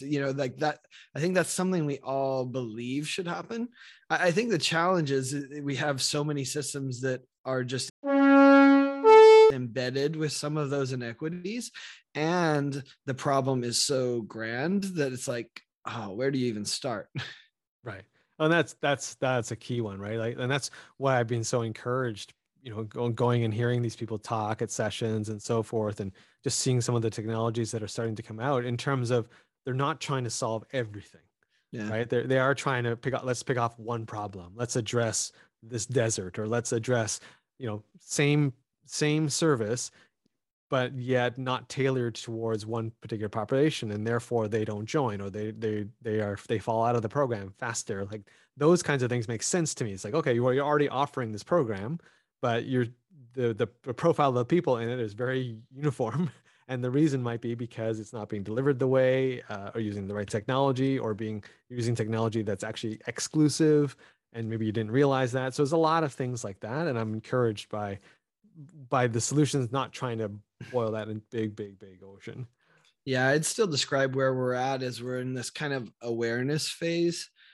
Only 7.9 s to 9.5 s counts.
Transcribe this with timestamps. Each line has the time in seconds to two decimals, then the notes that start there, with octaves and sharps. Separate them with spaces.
8.06 C#4
9.05 A4